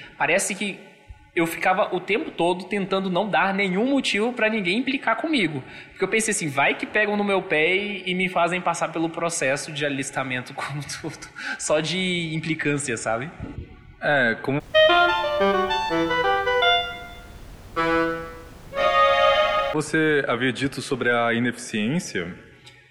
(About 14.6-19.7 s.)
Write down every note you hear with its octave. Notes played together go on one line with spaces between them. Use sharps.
D#5
F4
A5
D5
G3
F#4
A5
E3
B4
G4
B4
F5
E3
C#5 D#5 F5 G#5